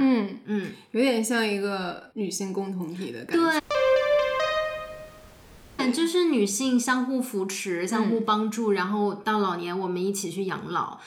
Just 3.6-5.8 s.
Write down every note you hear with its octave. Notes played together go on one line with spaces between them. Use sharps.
D5
C5
D5
C5
D#5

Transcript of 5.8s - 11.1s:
对，就是女性相互扶持、相互帮助，然后到老年我们一起去养老。